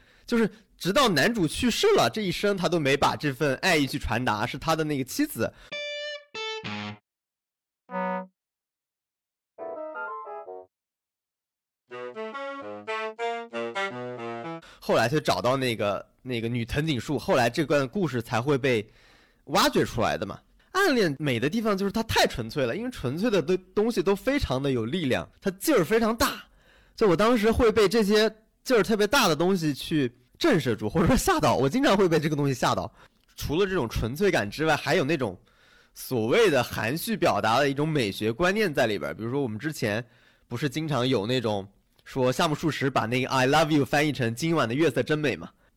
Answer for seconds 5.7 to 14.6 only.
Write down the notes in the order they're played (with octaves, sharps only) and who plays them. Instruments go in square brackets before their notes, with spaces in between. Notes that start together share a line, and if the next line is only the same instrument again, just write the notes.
[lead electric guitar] D5
A4
D2 G#2
[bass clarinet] F#3 [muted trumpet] B3
[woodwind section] E2 G2 A#2 A3 B3 E4
D#4 E5
G#3 B3 A5 D#6 F6
A4 C6
G3 E4 G#4 D5 E5
F#2
[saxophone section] B2
A3
C#4
G#2
A3
A#3
A#2
G3
B2
A#2
E3